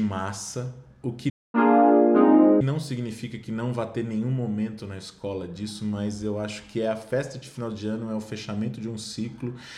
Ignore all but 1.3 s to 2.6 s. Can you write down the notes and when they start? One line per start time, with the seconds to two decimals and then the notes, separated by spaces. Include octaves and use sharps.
1.54 A#3 D4 F4 G#4
2.14 G#3 C4 D#4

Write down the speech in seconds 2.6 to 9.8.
não significa que não vá ter nenhum momento na escola disso, mas eu acho que é a festa de final de ano, é o fechamento de um ciclo.